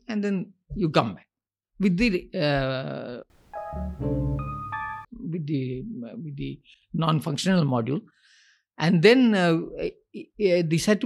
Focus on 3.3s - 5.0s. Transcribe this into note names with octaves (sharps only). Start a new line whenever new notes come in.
D#5 E5 G#5
D2 F#3
B1 C#3 G#3 D4 A4 C5
G#2 D#6
A5 D6 D#6 G#6 A6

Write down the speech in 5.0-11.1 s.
with the with the non-functional module, and then uh, this had to